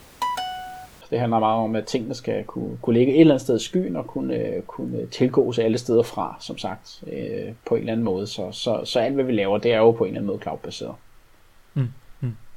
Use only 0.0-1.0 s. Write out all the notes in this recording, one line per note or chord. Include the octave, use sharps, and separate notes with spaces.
B5
F#5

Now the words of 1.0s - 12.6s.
Det handler meget om, at tingene skal kunne, kunne ligge et eller andet sted i skyen og kunne, øh, kunne tilgås alle steder fra, som sagt, på en eller anden måde. Så, så, så alt, hvad vi laver, det er jo på en eller anden måde cloud-baseret. Mm, mm,